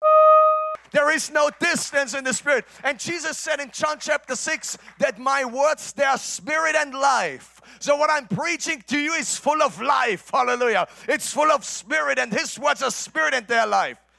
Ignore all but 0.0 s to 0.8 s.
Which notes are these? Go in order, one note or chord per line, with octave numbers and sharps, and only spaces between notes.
D#5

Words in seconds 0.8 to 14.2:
There is no distance in the Spirit. And Jesus said in John chapter 6 that my words, they are spirit and life. So, what I'm preaching to you is full of life. Hallelujah. It's full of spirit, and His words are spirit and their life.